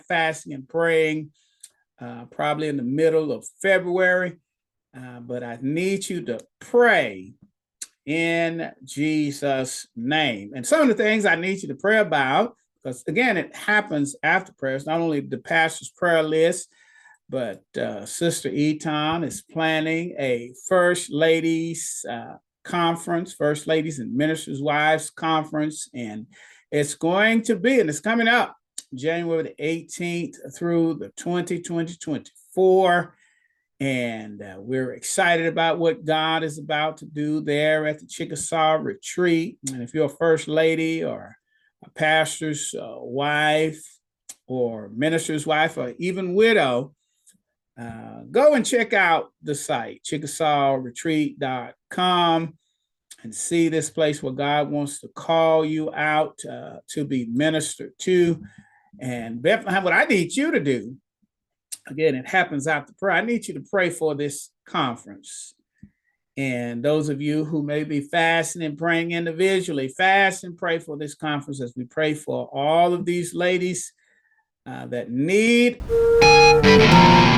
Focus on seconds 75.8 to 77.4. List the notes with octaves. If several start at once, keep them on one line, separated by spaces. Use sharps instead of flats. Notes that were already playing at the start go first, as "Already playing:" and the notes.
A#4
D3 G#5
G2 A4 B4
D#2 B2
F3 A#5